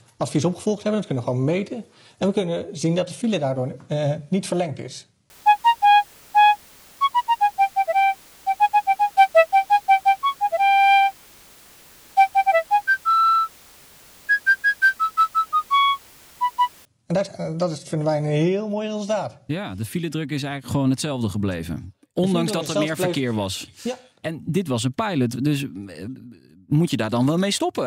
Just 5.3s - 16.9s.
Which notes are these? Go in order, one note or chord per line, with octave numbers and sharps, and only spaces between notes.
G#5
A#5
G#5
G#5
C#6
B5
A#5
G#5
G5
G5
E5
G5
G5
G#5
G#5
G5
G#5
G5
E5
G5
G#5
G5
G5
C#6
G#5
E5
G5
G5
G5
G5
E5
G#5
G6
E6
G#6
G6
G#6
G6
E6
E6
E6
D#6
C#6
B5
B5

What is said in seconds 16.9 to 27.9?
En dat, eh, dat is, vinden wij een heel mooi resultaat. Ja, de file-druk is eigenlijk gewoon hetzelfde gebleven. Ondanks dat er meer verkeer was. Ja. En dit was een pilot, dus eh, moet je daar dan wel mee stoppen?